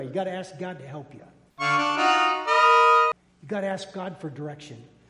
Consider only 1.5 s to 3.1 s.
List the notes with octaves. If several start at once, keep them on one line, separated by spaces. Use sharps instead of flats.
D3 F5 C#6
D4
D#4 F4 F#4
A#4 D#5 B5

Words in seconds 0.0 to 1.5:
You got to ask God to help you.